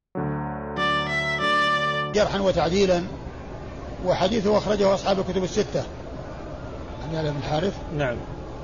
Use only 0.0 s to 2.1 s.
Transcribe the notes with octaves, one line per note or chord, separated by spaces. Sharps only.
D2 D3 F#3
D2 D3 F#3 D5
E5
D2 D3 F#3 D5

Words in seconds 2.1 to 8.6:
جرحا وتعديلا. وحديثه أخرجه أصحاب الكتب الستة. يعلى بن الحارث نعم.